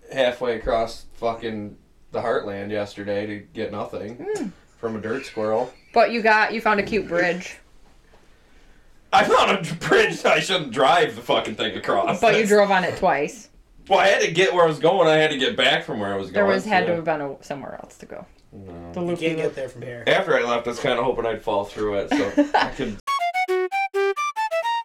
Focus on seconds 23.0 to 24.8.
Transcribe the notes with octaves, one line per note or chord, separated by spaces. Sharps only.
C#6
F5
F#5
F#4
G5
G4
D6
A5
E5
A#5